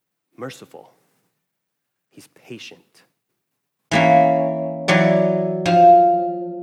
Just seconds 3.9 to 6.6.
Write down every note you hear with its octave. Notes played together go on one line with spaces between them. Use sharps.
E3 A#3 C#4
E3 F#3 D5
F3